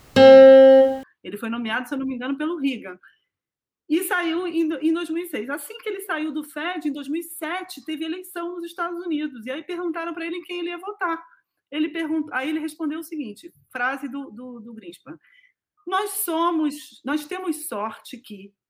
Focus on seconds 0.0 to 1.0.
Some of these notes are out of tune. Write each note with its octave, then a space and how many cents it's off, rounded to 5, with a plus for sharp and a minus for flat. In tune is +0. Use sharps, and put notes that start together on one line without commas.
C4 +35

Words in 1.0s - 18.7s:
Ele foi nomeado, se eu não me engano, pelo Reagan. E saiu em, em 2006. Assim que ele saiu do Fed, em 2007, teve eleição nos Estados Unidos. E aí perguntaram para ele em quem ele ia votar. Ele perguntou, aí ele respondeu o seguinte: frase do, do, do Greenspan. Nós somos, nós temos sorte que,